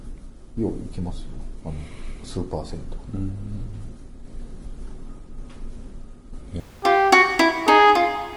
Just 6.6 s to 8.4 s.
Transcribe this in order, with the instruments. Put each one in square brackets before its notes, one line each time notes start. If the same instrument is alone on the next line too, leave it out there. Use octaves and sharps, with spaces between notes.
[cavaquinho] F4 [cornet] G4
[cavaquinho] F#4
E4
[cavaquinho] D#4 [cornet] G#4
[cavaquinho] F4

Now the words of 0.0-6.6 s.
よう行きますよ。あの、スーパー銭湯。